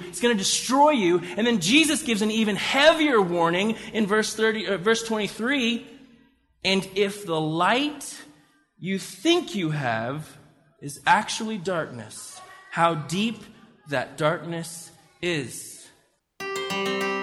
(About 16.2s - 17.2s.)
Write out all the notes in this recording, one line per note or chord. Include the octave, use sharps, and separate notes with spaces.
G4
C5
G3
C4
G4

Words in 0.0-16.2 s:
It's going to destroy you. And then Jesus gives an even heavier warning in verse 30, uh, verse 23. And if the light you think you have is actually darkness, how deep that darkness is.